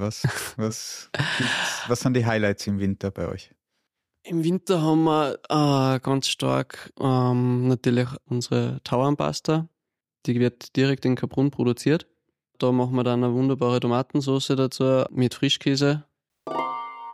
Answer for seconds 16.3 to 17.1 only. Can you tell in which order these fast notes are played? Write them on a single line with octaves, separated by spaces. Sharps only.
D6 F#5 A#5 C6